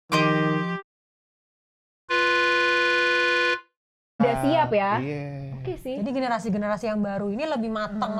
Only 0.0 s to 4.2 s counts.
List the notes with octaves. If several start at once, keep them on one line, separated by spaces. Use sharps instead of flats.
D#3 F3 G4 D#5 C6 D6
F4 B4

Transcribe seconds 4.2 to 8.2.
udah siap ya. Iya. Oke sih. Jadi generasi-generasi yang baru ini lebih matang Hmm.